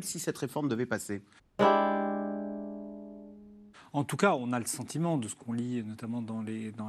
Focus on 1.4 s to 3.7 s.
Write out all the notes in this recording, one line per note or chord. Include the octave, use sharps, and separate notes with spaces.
G#3 D4 E4 G4